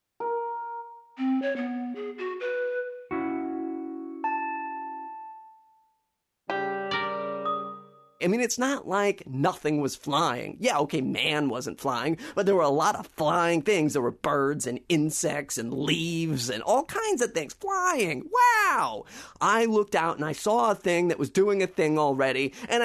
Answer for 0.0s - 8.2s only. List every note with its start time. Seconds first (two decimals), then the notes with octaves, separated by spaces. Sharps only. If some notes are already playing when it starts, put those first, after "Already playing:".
0.20 A#4
1.18 C4
1.42 C#5
1.56 B3
1.96 G#4
2.18 F#4
2.40 B4
3.11 C#4 E4 F#4
4.24 A5
6.50 C#3 G3 G4
6.91 A#4 D5
7.45 D#6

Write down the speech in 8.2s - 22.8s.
I mean, it's not like nothing was flying. Yeah, okay, man wasn't flying, but there were a lot of flying things. There were birds and insects and leaves and all kinds of things flying. Wow! I looked out and I saw a thing that was doing a thing already, and